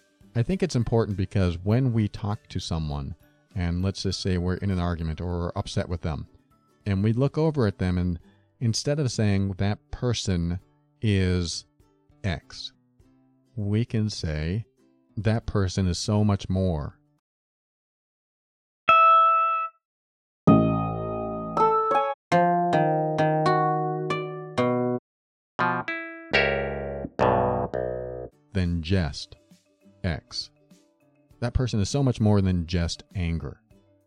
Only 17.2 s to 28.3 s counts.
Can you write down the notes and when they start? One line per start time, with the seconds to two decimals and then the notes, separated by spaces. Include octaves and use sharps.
18.89 E5
20.47 A1 D#5
21.57 A4 E6
21.91 C#5 G#5
22.32 F3
22.73 D#3
23.18 D#3
23.46 F#4
24.10 D5
24.58 B2
25.59 B2 F3
25.88 E4
26.33 C#2 G4 A#4 C#5 E5
27.19 B1 G2 B2
27.74 B1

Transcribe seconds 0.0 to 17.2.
I think it's important because when we talk to someone, and let's just say we're in an argument or we're upset with them, and we look over at them, and instead of saying that person is X, we can say that person is so much more